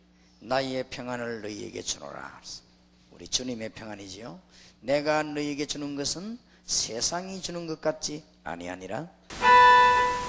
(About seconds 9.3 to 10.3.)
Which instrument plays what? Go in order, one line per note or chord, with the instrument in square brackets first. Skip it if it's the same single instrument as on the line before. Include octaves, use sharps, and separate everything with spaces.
[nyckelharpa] B4 A5